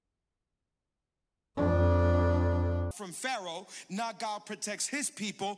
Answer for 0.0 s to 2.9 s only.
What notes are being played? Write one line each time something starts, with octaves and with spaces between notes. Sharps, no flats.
F2 D4